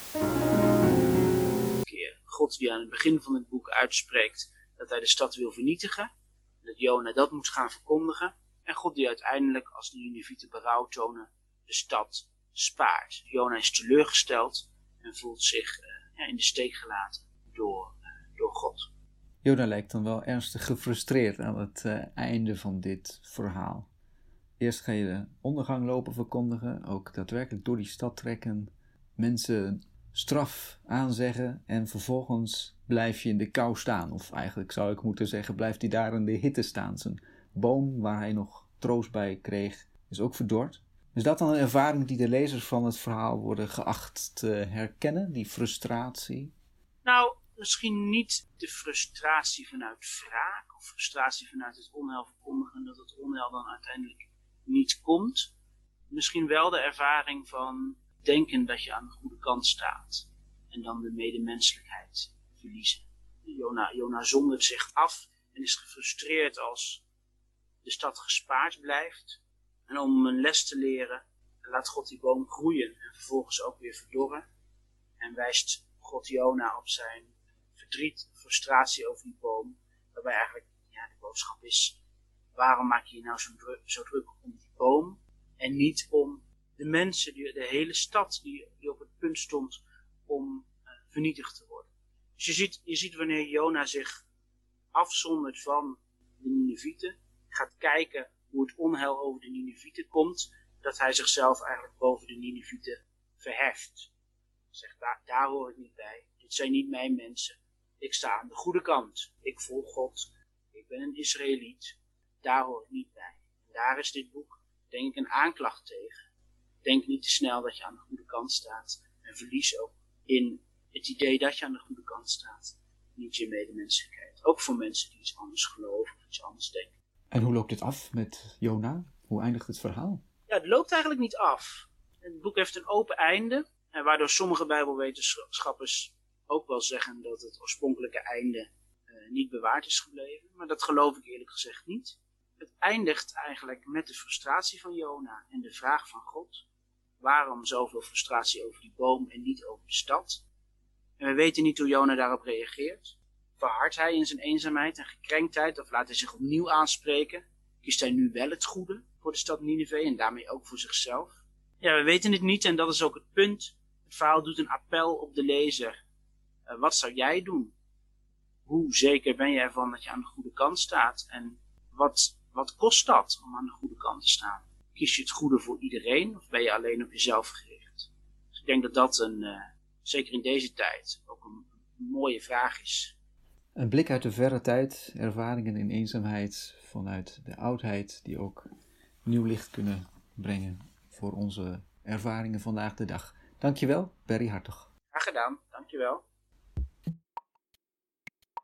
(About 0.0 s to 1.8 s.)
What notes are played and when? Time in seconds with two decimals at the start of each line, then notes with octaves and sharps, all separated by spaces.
0.14 D#4
0.20 B1 F4
0.35 C#4
0.41 D#4
0.52 B2 G#3 D#4
0.62 F4
0.82 F2 F#4
1.14 C#3 F#3
1.44 F1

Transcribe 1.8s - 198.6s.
keer. God die aan het begin van het boek uitspreekt dat hij de stad wil vernietigen. Dat Jona dat moet gaan verkondigen. En God die uiteindelijk, als de Ninevieten berouw tonen, de stad spaart. Jona is teleurgesteld en voelt zich uh, in de steek gelaten door, uh, door God. Jona lijkt dan wel ernstig gefrustreerd aan het uh, einde van dit verhaal. Eerst ga je de ondergang lopen verkondigen, ook daadwerkelijk door die stad trekken, mensen straf aanzeggen en vervolgens blijf je in de kou staan. Of eigenlijk zou ik moeten zeggen, blijft hij daar in de hitte staan. Zijn boom waar hij nog troost bij kreeg, is ook verdord. Is dat dan een ervaring die de lezers van het verhaal worden geacht te herkennen, die frustratie? Nou, misschien niet de frustratie vanuit wraak of frustratie vanuit het onheil verkondigen dat het onheil dan uiteindelijk niet komt. Misschien wel de ervaring van denken dat je aan de goede kant staat en dan de medemenselijkheid verliezen. Jona, Jona zondert zich af en is gefrustreerd als de stad gespaard blijft en om een les te leren, laat God die boom groeien en vervolgens ook weer verdorren. En wijst God Jona op zijn verdriet, frustratie over die boom. Waarbij eigenlijk ja, de boodschap is, waarom maak je je nou zo druk, zo druk om die boom en niet om de mensen, die, de hele stad die, die op het punt stond om uh, vernietigd te worden. Dus je ziet, je ziet wanneer Jona zich afzondert van de Ninevieten, gaat kijken hoe het onheil over de Ninevieten komt, dat hij zichzelf eigenlijk boven de Ninevieten verheft. Zegt, daar, daar hoor ik niet bij. Dit zijn niet mijn mensen. Ik sta aan de goede kant. Ik volg God. Ik ben een Israëliet. Daar hoor ik niet bij. daar is dit boek denk ik een aanklacht tegen. Denk niet te snel dat je aan de goede kant staat en verlies ook in het idee dat je aan de goede kant staat. Niet je medemenselijkheid. Ook voor mensen die iets anders geloven of iets anders denken. En hoe loopt dit af met Jona? Hoe eindigt het verhaal? Ja, het loopt eigenlijk niet af. Het boek heeft een open einde. En waardoor sommige bijbelwetenschappers ook wel zeggen dat het oorspronkelijke einde uh, niet bewaard is gebleven. Maar dat geloof ik eerlijk gezegd niet. Het eindigt eigenlijk met de frustratie van Jona en de vraag van God. Waarom zoveel frustratie over die boom en niet over de stad? En we weten niet hoe Jona daarop reageert. Verhardt hij in zijn eenzaamheid en gekrenktheid of laat hij zich opnieuw aanspreken? Kiest hij nu wel het goede voor de stad Nineveh en daarmee ook voor zichzelf? Ja, we weten het niet en dat is ook het punt. Het verhaal doet een appel op de lezer. Uh, wat zou jij doen? Hoe zeker ben jij ervan dat je aan de goede kant staat? En wat, wat kost dat om aan de goede kant te staan? Kies je het goede voor iedereen of ben je alleen op jezelf gericht? Dus ik denk dat dat een, uh, zeker in deze tijd, ook een, een mooie vraag is. Een blik uit de verre tijd, ervaringen in eenzaamheid vanuit de oudheid, die ook nieuw licht kunnen brengen voor onze ervaringen vandaag de dag. Dankjewel, Berry Hartog. Graag gedaan, dankjewel.